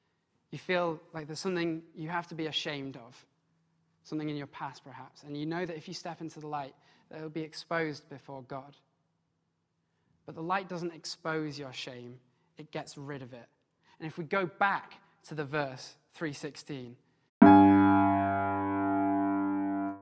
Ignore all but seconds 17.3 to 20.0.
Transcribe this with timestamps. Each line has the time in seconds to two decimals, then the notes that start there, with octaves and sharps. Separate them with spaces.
17.42 G2 G#5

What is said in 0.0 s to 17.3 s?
You feel like there's something you have to be ashamed of, something in your past perhaps, and you know that if you step into the light, that it will be exposed before God. But the light doesn't expose your shame, it gets rid of it. And if we go back to the verse 316,